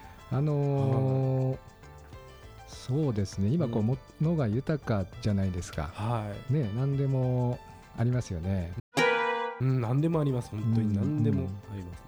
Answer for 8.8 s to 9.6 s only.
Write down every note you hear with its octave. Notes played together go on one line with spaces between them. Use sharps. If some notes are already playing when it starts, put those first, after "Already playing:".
A#3 A#4 B4 G5 G#5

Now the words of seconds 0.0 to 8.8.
あのーそうですね。今こううん物が豊かじゃないですか。はね、何でもありますよねい。。